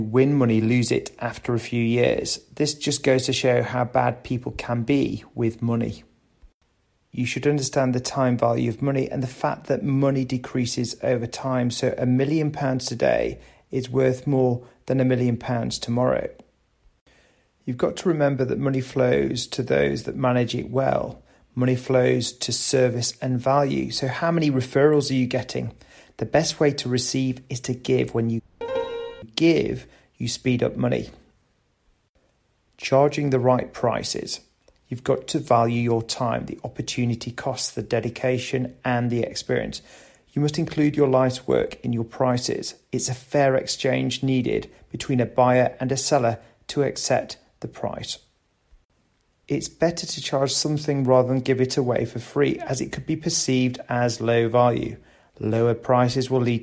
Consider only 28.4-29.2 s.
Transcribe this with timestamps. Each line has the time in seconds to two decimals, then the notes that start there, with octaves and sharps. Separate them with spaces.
28.61 A#4
28.68 C5
28.75 A#4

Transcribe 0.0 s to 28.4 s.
win money lose it after a few years. This just goes to show how bad people can be with money you should understand the time value of money and the fact that money decreases over time. So a million pounds today is worth more than a million pounds tomorrow. You've got to remember that money flows to those that manage it well. Money flows to service and value. So, how many referrals are you getting? The best way to receive is to give. When you